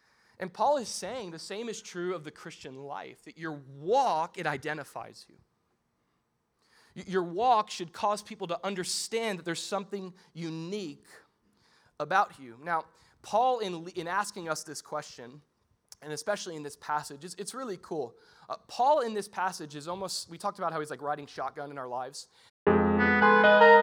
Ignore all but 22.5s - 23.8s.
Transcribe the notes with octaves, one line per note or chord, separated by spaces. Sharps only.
F2 G#3
B3
A4 B4 G#5 C6
B4 D#5 G#5
A#4 A#5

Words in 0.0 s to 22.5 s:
And Paul is saying the same is true of the Christian life, that your walk, it identifies you. Your walk should cause people to understand that there's something unique about you. Now, Paul, in, in asking us this question, and especially in this passage, it's, it's really cool. Uh, Paul, in this passage, is almost, we talked about how he's like riding shotgun in our lives.